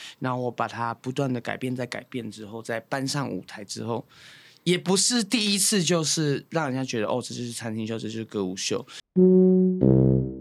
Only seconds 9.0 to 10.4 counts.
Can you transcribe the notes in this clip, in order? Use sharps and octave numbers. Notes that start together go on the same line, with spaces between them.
F#3
C2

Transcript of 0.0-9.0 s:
然后我把它不断的改变，在改变之后，再搬上舞台之后，也不是第一次，就是让人家觉得哦，这就是餐厅秀，这就是歌舞秀，